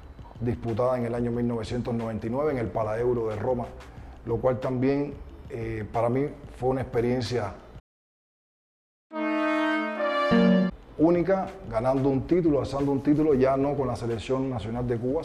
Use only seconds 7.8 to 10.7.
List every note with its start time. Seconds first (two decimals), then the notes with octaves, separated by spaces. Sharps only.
9.13 A3 D#4
9.95 C#4 F4 D5
10.31 F#3 A#3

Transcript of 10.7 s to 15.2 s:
única, ganando un título, alzando un título ya no con la selección nacional de Cuba,